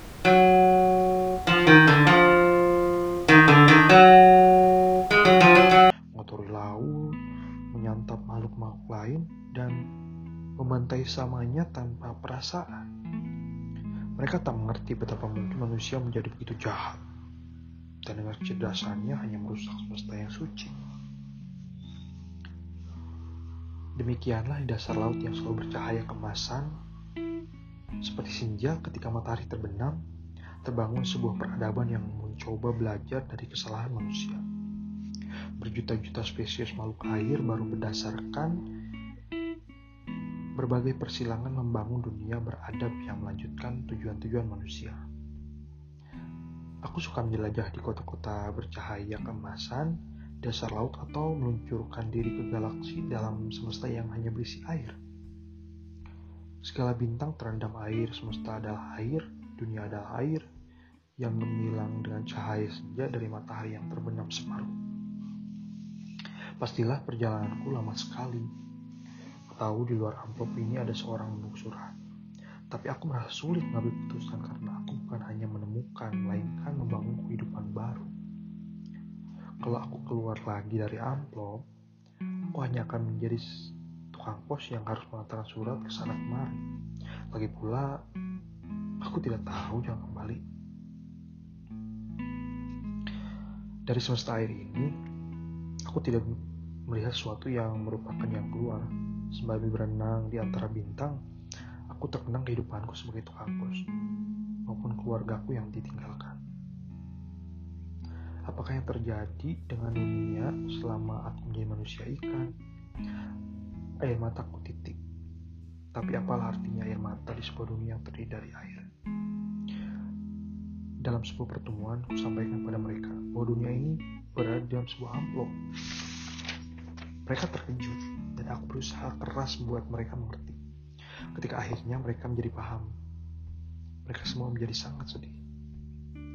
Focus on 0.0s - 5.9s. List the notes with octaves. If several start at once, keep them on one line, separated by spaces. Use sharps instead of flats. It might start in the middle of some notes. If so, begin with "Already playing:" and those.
F#3
F3
D#3
D3
F3
D#3
D3
D#3
F#3
G#3
F#3
F3
F#3
F#3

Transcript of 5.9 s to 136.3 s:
mengotori laut, menyantap makhluk-makhluk lain, dan membantai samanya tanpa perasaan. Mereka tak mengerti betapa mungkin manusia menjadi begitu jahat dan dengan kecerdasannya hanya merusak semesta yang suci. Demikianlah di dasar laut yang selalu bercahaya kemasan, seperti senja ketika matahari terbenam, terbangun sebuah peradaban yang mencoba belajar dari kesalahan manusia. Berjuta-juta spesies makhluk air baru berdasarkan berbagai persilangan membangun dunia beradab yang melanjutkan tujuan-tujuan manusia. Aku suka menjelajah di kota-kota bercahaya kemasan, dasar laut atau meluncurkan diri ke galaksi dalam semesta yang hanya berisi air. Segala bintang terendam air, semesta adalah air, dunia adalah air, yang menghilang dengan cahaya senja dari matahari yang terbenam separuh. Pastilah perjalananku lama sekali, tahu di luar amplop ini ada seorang menunggu surat. Tapi aku merasa sulit mengambil keputusan karena aku bukan hanya menemukan, melainkan membangun kehidupan baru. Kalau aku keluar lagi dari amplop, aku hanya akan menjadi tukang pos yang harus mengantarkan surat ke sana kemari. Lagi pula, aku tidak tahu jangan kembali. Dari semesta air ini, aku tidak melihat sesuatu yang merupakan yang keluar Sembari berenang di antara bintang, aku terkenang kehidupanku sebagai tukang pos, maupun keluargaku yang ditinggalkan. Apakah yang terjadi dengan dunia selama aku menjadi manusia ikan? Air mataku titik. Tapi apalah artinya air mata di sebuah dunia yang terdiri dari air? Dalam sebuah pertemuan, aku sampaikan pada mereka bahwa dunia ini berada dalam sebuah amplop. Mereka terkejut dan aku berusaha keras membuat mereka mengerti. Ketika akhirnya mereka menjadi paham, mereka semua menjadi sangat sedih.